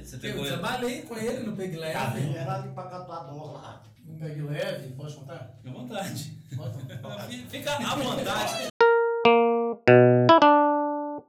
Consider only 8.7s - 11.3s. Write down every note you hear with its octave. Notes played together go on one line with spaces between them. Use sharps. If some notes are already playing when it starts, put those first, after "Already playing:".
A#4
A#3
B2
E4
D4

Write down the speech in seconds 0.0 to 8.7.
Você pegou Eu ele? trabalhei com ele no Peg Leve. era empacotador lá. um bag leve, pode contar? Fica à vontade. Fica à vontade.